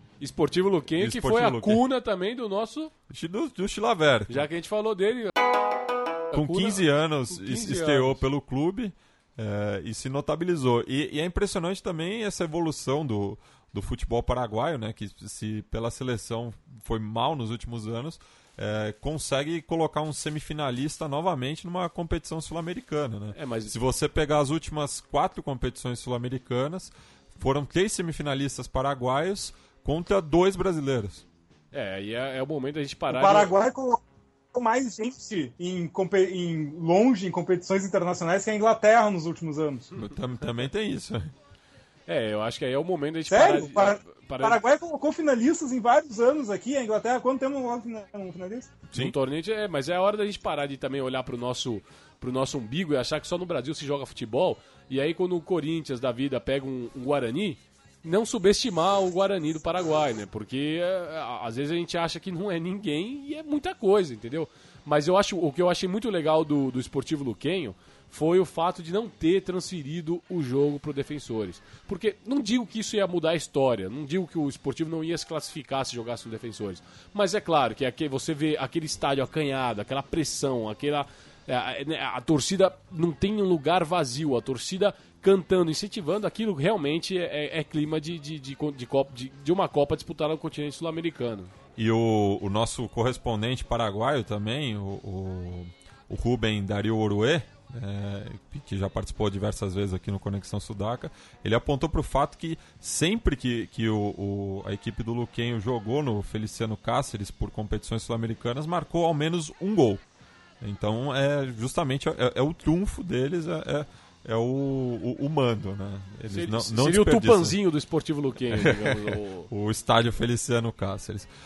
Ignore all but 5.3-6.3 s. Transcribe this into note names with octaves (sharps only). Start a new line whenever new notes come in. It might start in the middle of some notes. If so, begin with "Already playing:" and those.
G#3 B3 B4
G#3
C3
B3
E3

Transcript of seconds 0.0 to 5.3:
Esportivo Luquem, que foi a Luquem. cuna também do nosso, do, do Chilaver. já que a gente falou dele.